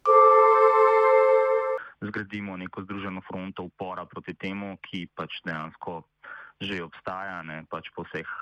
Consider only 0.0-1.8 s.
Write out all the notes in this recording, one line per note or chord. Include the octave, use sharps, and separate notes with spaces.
A4 C5 D6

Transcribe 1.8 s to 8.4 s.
zgradimo neko združeno fronto upora proti temu, ki pač dejansko že obstaja, ne, pač po vseh